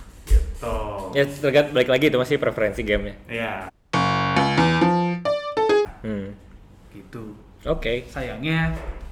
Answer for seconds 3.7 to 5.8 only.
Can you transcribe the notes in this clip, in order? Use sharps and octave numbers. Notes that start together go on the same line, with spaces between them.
F#1
C#2
E2
F3
D5
A4
G#4